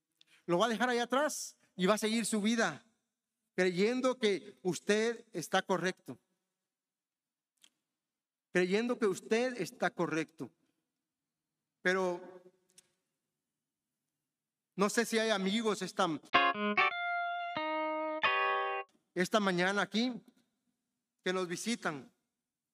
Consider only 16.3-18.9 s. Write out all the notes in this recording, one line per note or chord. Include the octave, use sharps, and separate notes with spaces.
C#4 F4 G#4 C5 C#5
G#3
F#4 G4 A4 D5
F5
D#4
G4 B4 C#5 D#5 A5